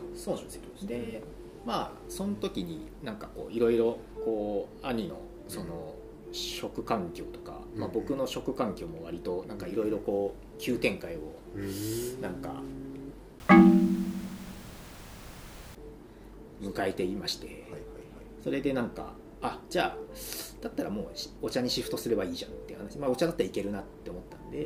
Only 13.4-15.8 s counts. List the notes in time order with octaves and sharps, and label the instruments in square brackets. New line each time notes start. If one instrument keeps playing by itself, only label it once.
[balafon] F#3 G3 A#3 E4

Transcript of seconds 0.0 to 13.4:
んですそうなんですよ。でまあその時になんかこういろいろこう兄のその食環境とか、まあ、うん。僕の食環境も割となんかいろいろこう急展開をなんかは